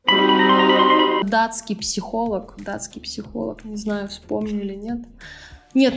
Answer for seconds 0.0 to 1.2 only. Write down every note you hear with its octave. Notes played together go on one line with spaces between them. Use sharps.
G3 C4 D#4 F#4 B5
B5
B5
A#5
C6
A#5
B5
C6
C6
B5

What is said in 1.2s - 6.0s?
датский психолог. Датский психолог, не знаю, вспомню или нет. Нет,